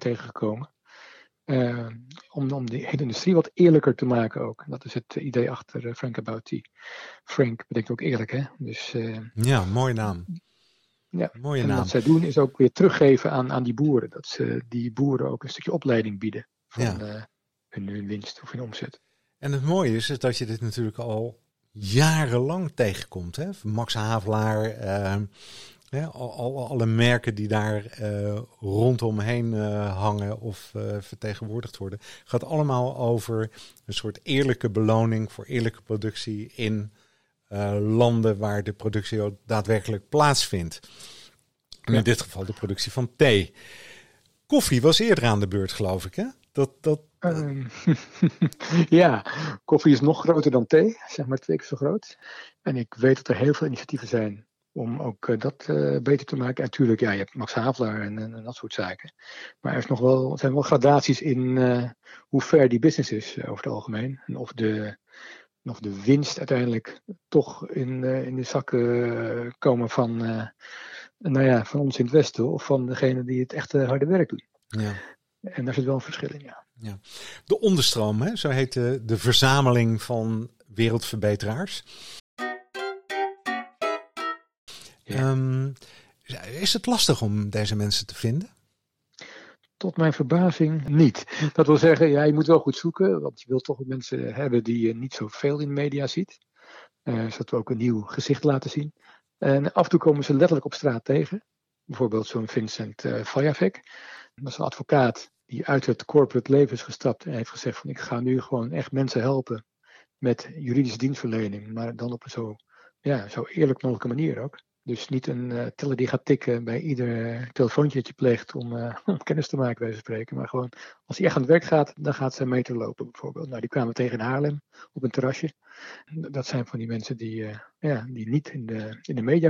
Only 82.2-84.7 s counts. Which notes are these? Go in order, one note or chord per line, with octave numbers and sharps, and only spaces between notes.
B3 D#4 F#4
G4 C5 F5
D#4 G4 A#4
A#3 C#4 F#4
D#4 G#4 B4 E5
E4 G4 A#4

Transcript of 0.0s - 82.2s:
tegengekomen. Uh, om, om de hele industrie wat eerlijker te maken ook. Dat is het idee achter uh, Frank About Tea. Frank betekent ook eerlijk, hè? Dus, ja, mooie naam. Ja, mooie en naam. wat zij doen is ook weer teruggeven aan, aan die boeren. Dat ze die boeren ook een stukje opleiding bieden van Ja. hun, hun winst of hun omzet. En het mooie is, is dat je dit natuurlijk al jarenlang tegenkomt. Hè? Max Havelaar, ehm, Ja, al, al, alle merken die daar uh, rondomheen uh, hangen of uh, vertegenwoordigd worden, gaat allemaal over een soort eerlijke beloning voor eerlijke productie in landen waar de productie ook daadwerkelijk plaatsvindt. En in dit geval de productie van thee. Koffie was eerder aan de beurt, geloof ik, hè? Dat, dat, Um, ja, koffie is nog groter dan thee, zeg maar twee keer zo groot. En ik weet dat er heel veel initiatieven zijn om ook uh, dat uh, beter te maken. En natuurlijk, ja, je hebt Max Havelaar en, en, en, dat soort zaken. Maar er, is nog wel, er zijn wel gradaties in uh, hoe ver die business is over het algemeen. En of de, of de winst uiteindelijk toch in, in de zakken komen van, nou ja, van ons in het Westen of van degene die het echte harde werk doen. ja. En daar zit wel een verschil in, ja. Ja. De onderstroom, hè? zo heet de, de verzameling van wereldverbeteraars.